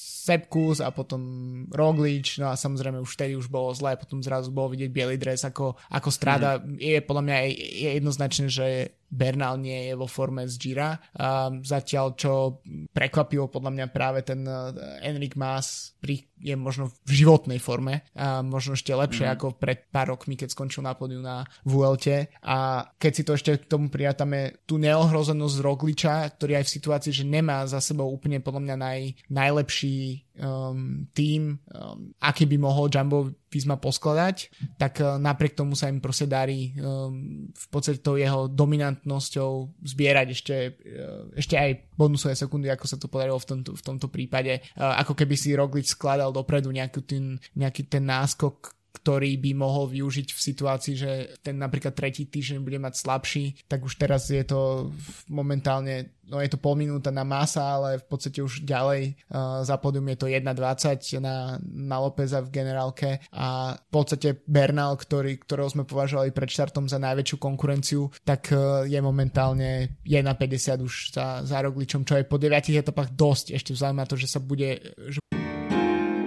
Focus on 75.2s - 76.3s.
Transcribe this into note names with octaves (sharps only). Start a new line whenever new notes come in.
A3 D4 F#4 A4 A#4
G#3 A3 C4 D#4 F4 A#4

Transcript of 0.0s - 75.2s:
Sepkus a potom Roglič, no a samozrejme už vtedy už bolo zlé, potom zrazu bolo vidieť biely dres ako, ako stráda. Mm. Je podľa mňa je jednoznačné, že Bernal nie je vo forme z Gira. Zatiaľ, čo prekvapilo podľa mňa práve ten Enric Mas je možno v životnej forme a možno ešte lepšie mm. ako pred pár rokmi, keď skončil na podiu na VLT a keď si to ešte k tomu prijatame tú neohrozenosť Rogliča, ktorý aj v situácii, že nemá za sebou úplne podľa mňa naj, najlepší um, tým, um, aký by mohol Jumbo Visma poskladať, tak uh, napriek tomu sa im proste darí um, v podstate tou jeho dominantnosťou zbierať ešte, uh, ešte aj bonusové sekundy, ako sa to podarilo v tomto, v tomto prípade. Uh, ako keby si Roglič skladal dopredu nejaký ten, nejaký ten náskok, ktorý by mohol využiť v situácii, že ten napríklad tretí týždeň bude mať slabší, tak už teraz je to momentálne no je to pol minúta na Masa, ale v podstate už ďalej uh, za podium je to 1.20 na, na Lópeza v generálke a v podstate Bernal, ktorý, ktorého sme považovali pred štartom za najväčšiu konkurenciu, tak uh, je momentálne 1.50 už za, za Rogličom, čo je po 9 etapách dosť, ešte vzhľadom na to, že sa bude, že